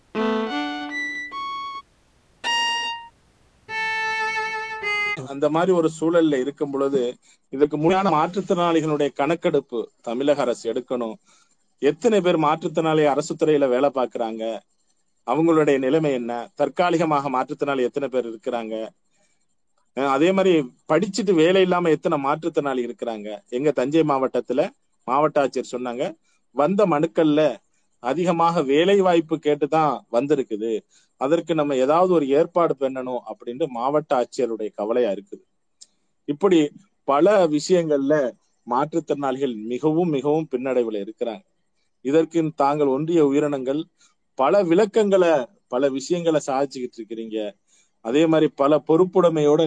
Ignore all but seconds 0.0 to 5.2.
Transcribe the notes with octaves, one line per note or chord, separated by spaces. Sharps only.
A3 B3
D4 F#5
B6
C#6
A#5
A4
G#4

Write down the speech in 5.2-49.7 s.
அந்த மாதிரி ஒரு சூழல்ல இருக்கும் பொழுது இதுக்கு முன்னாடி மாற்றுத்திறனாளிகளுடைய கணக்கெடுப்பு தமிழக அரசு எடுக்கணும். எத்தனை பேர் மாற்றுத்திறனாளி அரசு துறையில வேலை பார்க்கறாங்க? அவங்களுடைய நிலைமை என்ன? தற்காலிகமாக மாற்றுத்திறனாளி எத்தனை பேர் இருக்கிறாங்க? அஹ் அதே மாதிரி படிச்சுட்டு வேலை இல்லாம எத்தனை மாற்றுத்திறனாளி இருக்கிறாங்க? எங்க தஞ்சை மாவட்டத்துல மாவட்ட ஆட்சியர் சொன்னாங்க வந்த மனுக்கள்ல அதிகமாக வேலை வாய்ப்பு கேட்டுதான் வந்திருக்குது. அதற்கு நம்ம ஏதாவது ஒரு ஏற்பாடு பண்ணணும் அப்படின்ட்டு மாவட்ட ஆட்சியருடைய கவலையா இருக்குது. இப்படி பல விஷயங்கள்ல மாற்றுத்திறனாளிகள் மிகவும் மிகவும் பின்னடைவுல இருக்கிறாங்க. இதற்கு தாங்கள் ஒன்றிய உயிரினங்கள் பல விளக்கங்களை பல விஷயங்களை சாதிச்சுக்கிட்டு இருக்கிறீங்க. அதே மாதிரி பல பொறுப்புடைமையோட